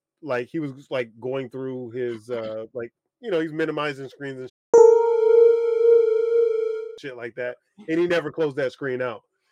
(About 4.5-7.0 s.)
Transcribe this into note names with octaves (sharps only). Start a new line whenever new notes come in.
A4 A#4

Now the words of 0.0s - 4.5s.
like he was like going through his uh, like you know he's minimizing screens and